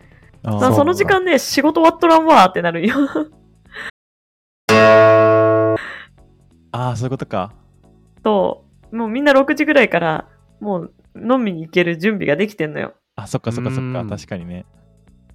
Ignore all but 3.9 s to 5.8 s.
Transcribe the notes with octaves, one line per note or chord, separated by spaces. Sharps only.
A2